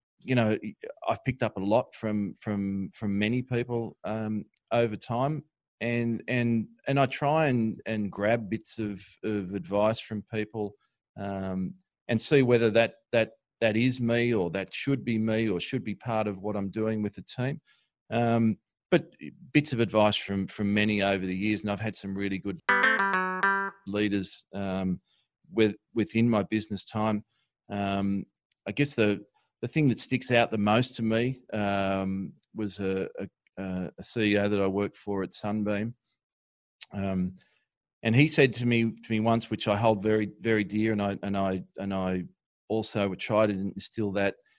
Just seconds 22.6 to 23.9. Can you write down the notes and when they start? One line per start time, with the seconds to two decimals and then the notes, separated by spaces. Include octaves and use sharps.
22.69 G3 B3
22.83 A3 C4
22.99 G3
23.13 F#3
23.43 G3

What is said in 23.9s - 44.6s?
leaders um, with within my business time. Um, I guess the the thing that sticks out the most to me um, was a, a, a, CEO that I worked for at Sunbeam, um, and he said to me to me once, which I hold very very dear, and I and I and I also try to instill that